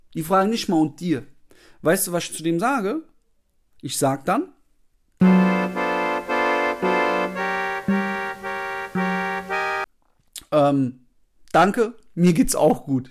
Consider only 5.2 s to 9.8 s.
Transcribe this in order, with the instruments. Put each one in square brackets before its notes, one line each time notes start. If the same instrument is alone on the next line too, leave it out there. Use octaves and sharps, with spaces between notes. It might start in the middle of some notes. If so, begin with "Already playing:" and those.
[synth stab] F#3 [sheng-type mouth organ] B3 D4 F4 A4 C5
[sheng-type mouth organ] B3 D4 F4 A4 C5
B3 D4 F4 A4 C5
[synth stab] F#3 [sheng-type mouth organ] B3 D4 F4 A4 C5
[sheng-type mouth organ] G4 A#4 C#5
[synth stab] G3 [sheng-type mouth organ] G4 A#4 C#5
[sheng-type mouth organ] G4 A#4 C#5
[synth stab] F#3 [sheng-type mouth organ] G4 A#4 C#5
[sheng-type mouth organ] G4 A#4 D#5 G#5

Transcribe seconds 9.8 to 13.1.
ähm, danke, mir geht's auch gut.